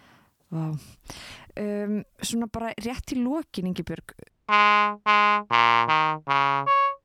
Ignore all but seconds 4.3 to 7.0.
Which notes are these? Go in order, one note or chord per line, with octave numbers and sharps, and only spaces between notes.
G#3
G#3
A#2
D#3
C#3
C#5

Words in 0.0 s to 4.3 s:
Um, svona bara rétt í lokin Ingebjörg,